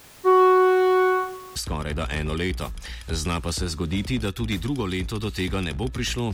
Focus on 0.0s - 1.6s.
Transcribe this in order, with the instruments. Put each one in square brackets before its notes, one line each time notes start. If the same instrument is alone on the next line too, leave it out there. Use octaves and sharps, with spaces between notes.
[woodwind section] F#4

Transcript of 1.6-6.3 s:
skoraj da eno leto. Zna pa se zgoditi, da tudi drugo leto do tega ne bo prišlo,